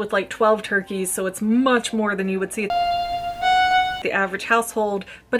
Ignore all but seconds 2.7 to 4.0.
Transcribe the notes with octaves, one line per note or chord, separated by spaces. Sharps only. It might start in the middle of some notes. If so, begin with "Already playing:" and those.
Already playing: F5
F#5